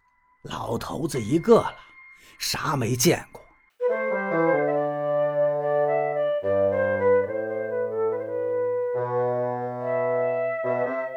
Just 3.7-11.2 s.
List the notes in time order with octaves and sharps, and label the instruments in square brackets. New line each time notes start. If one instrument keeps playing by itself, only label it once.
[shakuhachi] B4
[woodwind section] A3 [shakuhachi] C5
[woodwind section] G3
E3
D3
[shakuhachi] E5
D5
D5
E5
D5
[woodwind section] G2 [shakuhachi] D5
[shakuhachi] C5
B4
D5
[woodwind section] A2 [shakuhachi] C5
[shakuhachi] C5
B4
A4
B4
C5
B4
[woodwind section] B2
[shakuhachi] E5
[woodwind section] B2
C3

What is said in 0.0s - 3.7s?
老头子一个了，啥没见过，